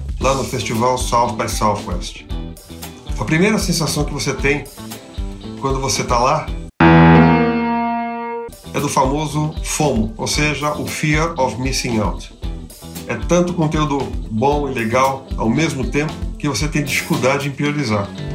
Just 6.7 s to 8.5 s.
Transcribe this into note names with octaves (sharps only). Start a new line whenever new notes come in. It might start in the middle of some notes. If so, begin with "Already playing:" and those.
E2
A#3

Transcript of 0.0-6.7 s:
lá no festival South by Southwest. A primeira sensação que você tem quando você está lá